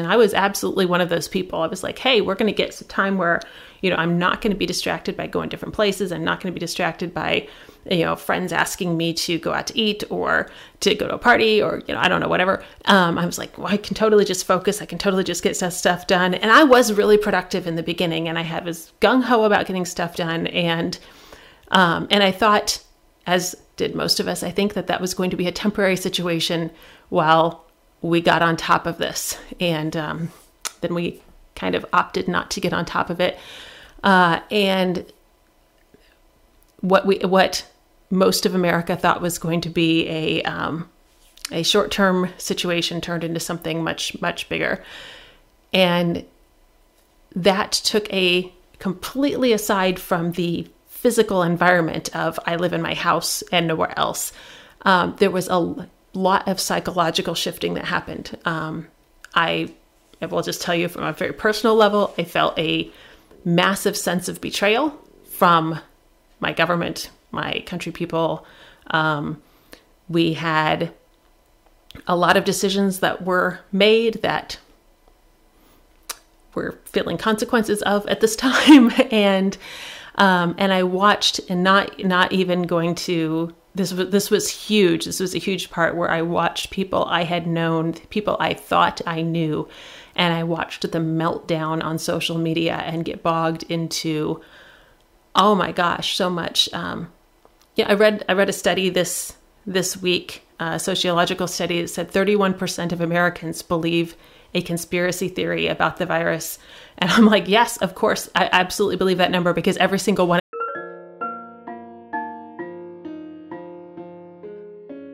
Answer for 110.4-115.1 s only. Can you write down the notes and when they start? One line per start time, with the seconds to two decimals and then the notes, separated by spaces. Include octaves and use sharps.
110.53 A#4
110.60 B4
110.68 C#5
110.75 F3 D#5
111.21 A#3 B4
111.67 A#3 F4
112.13 A#3 D#4
112.59 F3 F4
113.05 D#4
113.51 F3 F4
113.97 F3
114.43 G#3
114.89 C#4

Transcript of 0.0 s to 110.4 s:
And I was absolutely one of those people. I was like, hey, we're going to get some time where, you know, I'm not going to be distracted by going different places. I'm not going to be distracted by, you know, friends asking me to go out to eat or to go to a party or, you know, I don't know, whatever. Um, I was like, well, I can totally just focus. I can totally just get stuff done. And I was really productive in the beginning and I had was gung ho about getting stuff done. And, um, and I thought, as did most of us, I think that that was going to be a temporary situation while we got on top of this. And um, then we kind of opted not to get on top of it. Uh, and what we what most of America thought was going to be a um, a short term situation turned into something much much bigger, and that took a completely aside from the physical environment of I live in my house and nowhere else. Um, there was a lot of psychological shifting that happened. Um, I, I will just tell you from a very personal level, I felt a massive sense of betrayal from my government, my country people. Um, we had a lot of decisions that were made that we're feeling consequences of at this time. and um, and I watched, and not not even going to this was this was huge. This was a huge part where I watched people I had known, people I thought I knew, and I watched the meltdown on social media and get bogged into, oh my gosh, so much. Um, yeah, I read I read a study this this week, a sociological study that said 31% of Americans believe a conspiracy theory about the virus. And I'm like, yes, of course, I absolutely believe that number because every single one